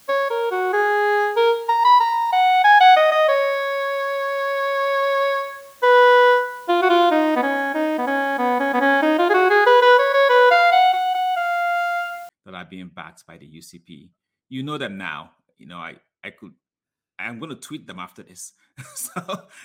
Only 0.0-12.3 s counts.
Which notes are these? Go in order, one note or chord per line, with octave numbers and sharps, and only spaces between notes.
C#5
A#4
F#4
G#4
A#4
A#5
B5
A#5
F#5
G#5
F#5
D#5
D#5
C#5
B4
F4
F#4
F4
D#4
B3
C#4
D#4
B3
C#4
B3
C#4
B3
C#4
D#4
F4
G#4
F#4
G#4
B4
B4
C#5
C#5
B4
F5
F#5
F#5
F#5
F5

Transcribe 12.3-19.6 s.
that are being backed by the UCP. You know them now. You know, I, I could, I'm going to tweet them after this. so